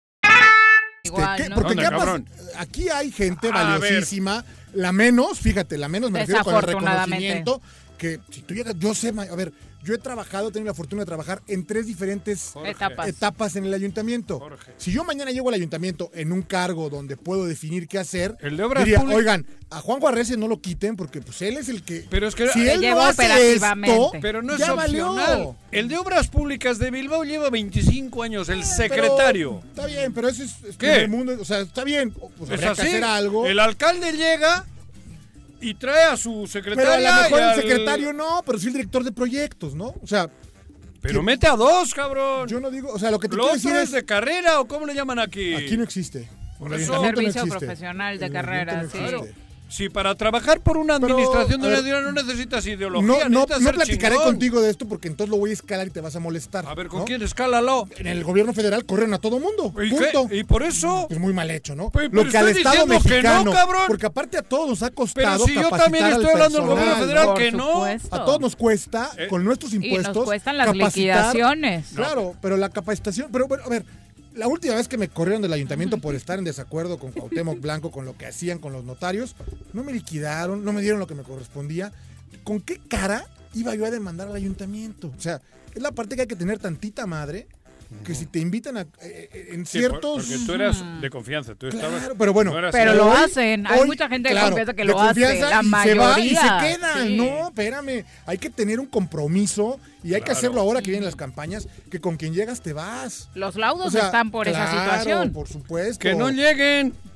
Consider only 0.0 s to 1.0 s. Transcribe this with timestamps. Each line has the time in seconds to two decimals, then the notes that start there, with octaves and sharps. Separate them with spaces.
0.24 G#4
0.30 A4
0.35 B4
0.41 A4